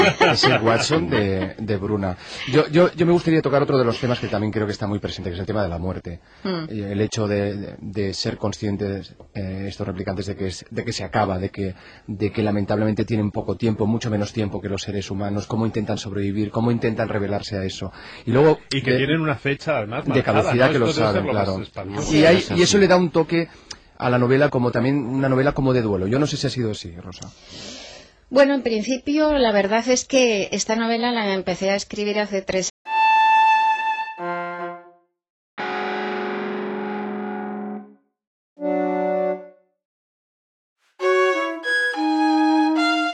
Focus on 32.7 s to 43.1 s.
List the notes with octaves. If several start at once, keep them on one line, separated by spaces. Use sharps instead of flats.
A5
F3
G#3 C#4 F#4 G#4
F#3 D4
F#4 C#5
E4
B4 G#6
D#4 G#5
F5